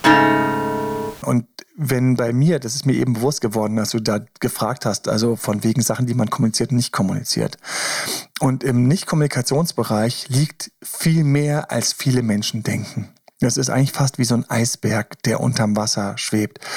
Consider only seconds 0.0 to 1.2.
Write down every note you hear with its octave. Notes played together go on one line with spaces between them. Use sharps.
G#2 C#3 A3 D#4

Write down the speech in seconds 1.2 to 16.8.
Und wenn bei mir, das ist mir eben bewusst geworden, dass du da gefragt hast, also von wegen Sachen, die man kommuniziert und nicht kommuniziert. Und im Nicht-Kommunikationsbereich liegt viel mehr, als viele Menschen denken. Das ist eigentlich fast wie so ein Eisberg, der unterm Wasser schwebt.